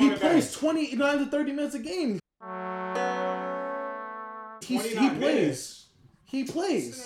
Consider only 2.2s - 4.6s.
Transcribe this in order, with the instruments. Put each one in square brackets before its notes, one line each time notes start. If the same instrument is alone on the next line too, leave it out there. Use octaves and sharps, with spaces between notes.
[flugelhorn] F#3 [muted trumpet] A3
[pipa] B3 [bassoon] C#4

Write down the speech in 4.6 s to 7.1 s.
He, he plays. He plays.